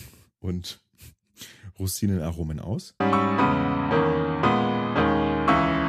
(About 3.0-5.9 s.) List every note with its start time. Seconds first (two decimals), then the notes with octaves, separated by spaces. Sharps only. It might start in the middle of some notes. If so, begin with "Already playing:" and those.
Already playing: G#2 G3 C#4 B5 D#6
3.13 C#6 E6
3.38 E2 C#3 G#3 B3 B5 D#6
3.91 E2 D#3 A#3 C#4
4.43 A#2 G#3 B3 B5 D#6
4.96 D#2 D#3 G#3 C#4
5.48 C#2 C#3 E3 C#6 E6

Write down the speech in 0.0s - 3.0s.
und Rosinenaromen aus.